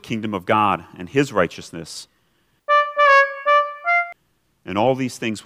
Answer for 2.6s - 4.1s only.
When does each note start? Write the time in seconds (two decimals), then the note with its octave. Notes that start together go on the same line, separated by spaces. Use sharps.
2.69 D5
2.98 D5
3.08 C#5
3.47 D5
3.87 F5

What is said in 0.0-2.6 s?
kingdom of God and his righteousness,